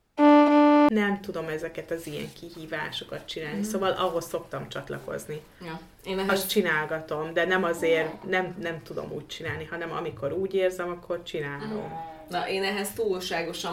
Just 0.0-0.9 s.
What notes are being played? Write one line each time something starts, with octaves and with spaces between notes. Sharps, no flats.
D4
D4